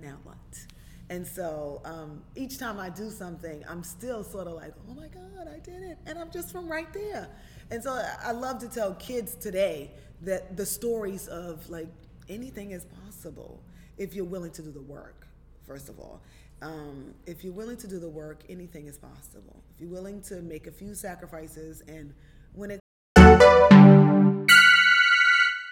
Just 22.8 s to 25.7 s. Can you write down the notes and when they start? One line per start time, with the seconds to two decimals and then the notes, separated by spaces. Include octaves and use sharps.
23.16 D#2 F#3 A4 F#5
23.40 B4 D5
23.71 D3 G3
24.48 F6 F#6 B6 C#7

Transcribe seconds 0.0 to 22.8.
now what? And so um, each time I do something, I'm still sort of like, oh my God, I did it. And I'm just from right there. And so I love to tell kids today that the stories of like anything is possible if you're willing to do the work, first of all. Um, if you're willing to do the work, anything is possible. If you're willing to make a few sacrifices, and when it